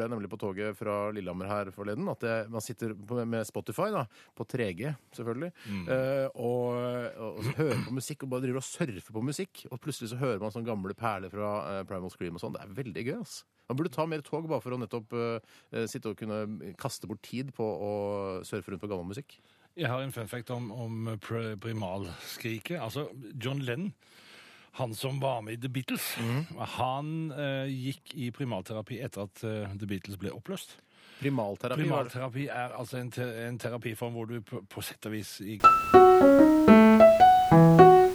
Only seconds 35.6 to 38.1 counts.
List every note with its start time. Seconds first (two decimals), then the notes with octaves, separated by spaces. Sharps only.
35.64 E6
35.94 F#4
36.21 C#4
36.39 D#4
36.68 A3
37.00 E5
37.20 F#5
37.51 E3
37.79 F#4